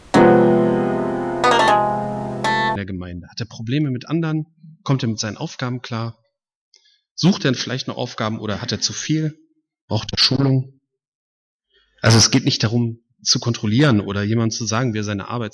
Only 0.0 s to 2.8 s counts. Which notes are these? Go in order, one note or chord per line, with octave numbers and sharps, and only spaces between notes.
C3 F3 F#3 G#3 B3
B3
A#3
A3
G#3
A3